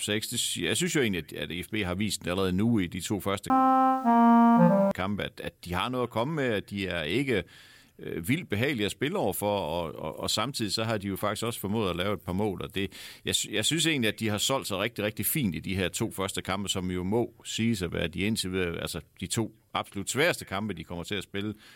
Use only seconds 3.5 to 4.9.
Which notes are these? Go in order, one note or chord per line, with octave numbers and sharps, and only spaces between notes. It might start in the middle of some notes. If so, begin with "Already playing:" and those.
Already playing: C4
A#3
F3
G3